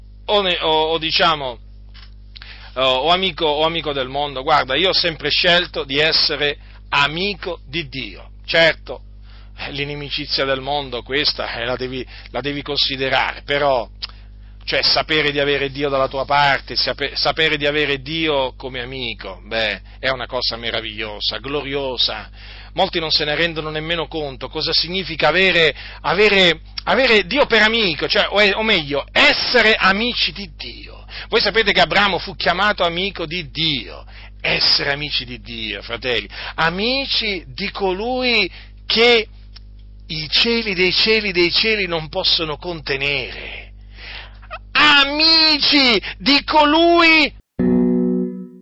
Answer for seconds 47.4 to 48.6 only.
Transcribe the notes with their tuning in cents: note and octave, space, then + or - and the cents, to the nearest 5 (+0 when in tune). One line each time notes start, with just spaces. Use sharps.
F#3 +0 B3 -5